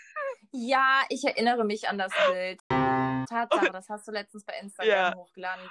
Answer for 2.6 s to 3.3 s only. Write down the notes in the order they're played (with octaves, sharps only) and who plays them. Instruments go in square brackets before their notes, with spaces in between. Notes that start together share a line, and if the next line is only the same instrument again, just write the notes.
[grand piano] C3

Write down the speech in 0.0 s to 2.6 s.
Ja, ich erinnere mich an das Bild.